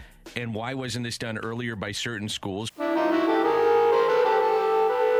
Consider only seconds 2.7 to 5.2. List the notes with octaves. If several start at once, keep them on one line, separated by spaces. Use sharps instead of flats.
D4 E4
D#4 F4
E4 F#4
G4 A4
G#4 A#4
A#4 C5
A4 B4
G4 A4
G4 A4
A4 B4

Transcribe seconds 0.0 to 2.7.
And why wasn't this done earlier by certain schools?